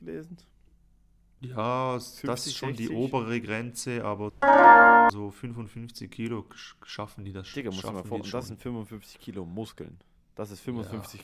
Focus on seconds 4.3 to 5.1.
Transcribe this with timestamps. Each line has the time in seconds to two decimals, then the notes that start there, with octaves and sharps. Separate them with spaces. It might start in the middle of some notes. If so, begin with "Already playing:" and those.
4.42 C#4
4.48 D#4
4.53 D4
4.58 F4
4.63 A#3